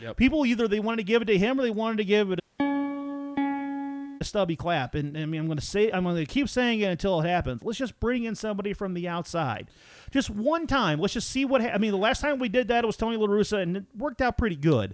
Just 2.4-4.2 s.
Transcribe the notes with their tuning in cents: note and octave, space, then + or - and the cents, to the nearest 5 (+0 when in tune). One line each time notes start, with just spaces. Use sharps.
C#4 +30
C#4 +10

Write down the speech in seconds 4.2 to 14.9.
a stubby clap. And I mean, I'm going to say I'm going to keep saying it until it happens. Let's just bring in somebody from the outside, just one time. Let's just see what. Ha- I mean, the last time we did that it was Tony La Russa, and it worked out pretty good.